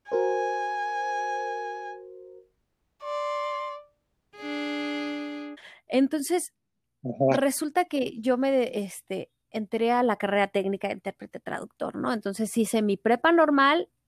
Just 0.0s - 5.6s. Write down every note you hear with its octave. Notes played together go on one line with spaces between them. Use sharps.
F#4 A#4 C5 G#5
D5 C6
D4 G#4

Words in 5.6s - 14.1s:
Entonces, resulta que yo me, este, entré a la carrera técnica de intérprete traductor, ¿no? Entonces hice mi prepa normal